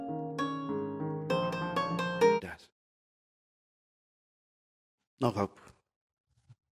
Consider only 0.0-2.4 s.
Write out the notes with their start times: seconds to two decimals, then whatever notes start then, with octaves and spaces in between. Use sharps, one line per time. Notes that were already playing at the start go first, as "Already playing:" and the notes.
Already playing: A#3 C#4 F5
0.08 D#3
0.39 C#4 C#5
0.69 G#2
1.00 D#3
1.30 A#1 C5
1.52 C5
1.61 F3
1.76 C#5
1.90 F3
1.99 C5
2.21 G#3 A#4